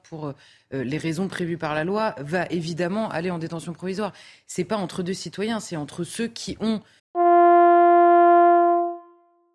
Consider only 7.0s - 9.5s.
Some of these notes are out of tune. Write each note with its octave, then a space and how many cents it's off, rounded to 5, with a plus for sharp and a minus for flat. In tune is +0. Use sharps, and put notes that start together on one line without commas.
F4 -15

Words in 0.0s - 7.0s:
pour euh, les raisons prévues par la loi, va évidemment aller en détention provisoire. C'est pas entre deux citoyens, c'est entre ceux qui ont